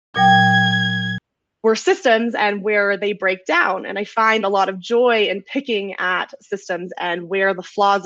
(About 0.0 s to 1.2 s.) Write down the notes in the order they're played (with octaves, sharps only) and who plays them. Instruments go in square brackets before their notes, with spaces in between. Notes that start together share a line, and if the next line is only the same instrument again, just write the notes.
[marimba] A#2 F#3 G5 [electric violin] G#6